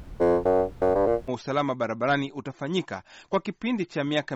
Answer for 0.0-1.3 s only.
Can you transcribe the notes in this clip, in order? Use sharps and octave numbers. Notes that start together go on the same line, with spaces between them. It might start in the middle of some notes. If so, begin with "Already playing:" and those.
F2
F#2
F#2
G2
A#2